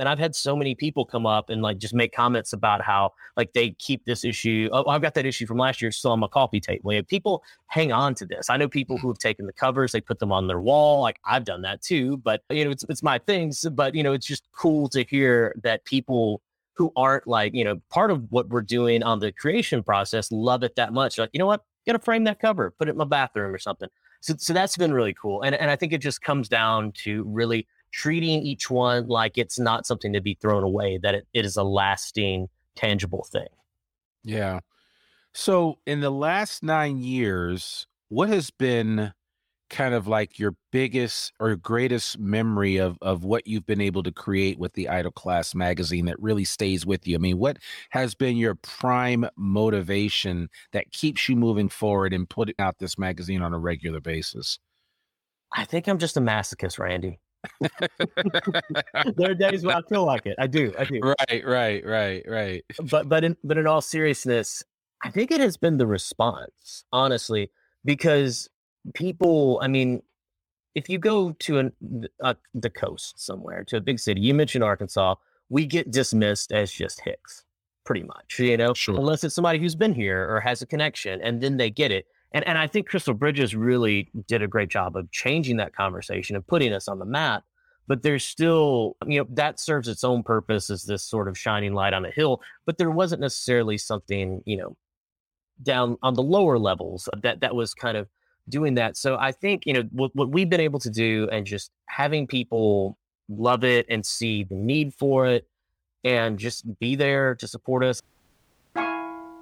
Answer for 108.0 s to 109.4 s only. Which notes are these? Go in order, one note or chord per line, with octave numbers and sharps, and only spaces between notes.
E4 F5 G#5 C#6